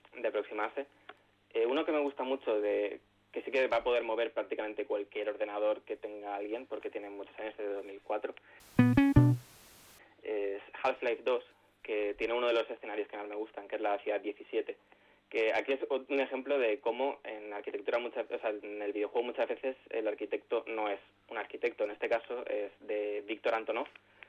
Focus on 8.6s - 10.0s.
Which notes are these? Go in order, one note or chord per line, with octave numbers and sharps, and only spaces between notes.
A#2 B3
C#4
B2 D4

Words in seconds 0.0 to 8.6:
de aproximarse. Eh, uno que me gusta mucho de que sí que va a poder mover prácticamente cualquier ordenador que tenga alguien, porque tiene muchos años, desde 2004,